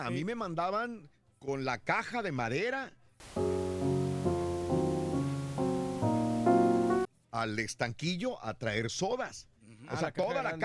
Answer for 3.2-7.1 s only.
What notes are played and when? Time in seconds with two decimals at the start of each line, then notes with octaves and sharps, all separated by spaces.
3.36 F#2 G#4
3.81 C#3 F#3
4.25 F2 F4
4.70 D#3 F#3 C4
5.13 C#3 C#4
5.58 F#3 C4
6.02 A#2 D#4
6.46 F#3 C4 F4
6.90 F#4